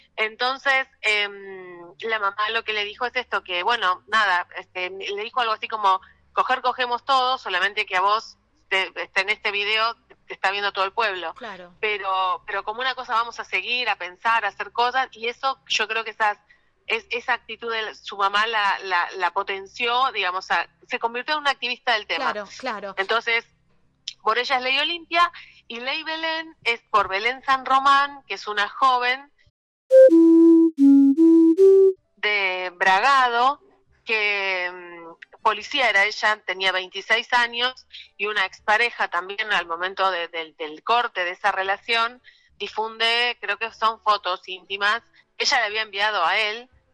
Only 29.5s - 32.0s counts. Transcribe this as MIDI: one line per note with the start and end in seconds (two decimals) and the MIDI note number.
29.91 30.07 72
30.10 30.66 64
30.79 31.11 61
31.17 31.51 64
31.57 31.88 67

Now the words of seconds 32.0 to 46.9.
de Bragado, que mm, policía era ella, tenía 26 años, y una expareja también al momento del corte de esa relación, difunde, creo que son fotos íntimas, ella le había enviado a él